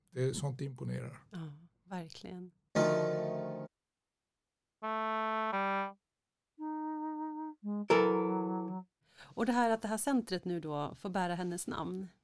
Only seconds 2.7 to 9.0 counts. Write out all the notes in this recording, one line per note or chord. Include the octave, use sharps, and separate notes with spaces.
D2 D#3 F3 A3 D#4 A#4
A3
G3
D#4
G#3
E3 F#3 A4 A#4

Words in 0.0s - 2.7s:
Det är sånt imponerar. Ja, verkligen.